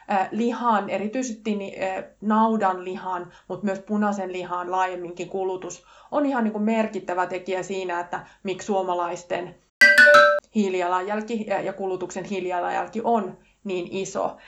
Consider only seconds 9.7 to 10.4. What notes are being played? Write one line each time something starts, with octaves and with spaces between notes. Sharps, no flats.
D5 G6 B6
F#6 A6
D5
E6 G6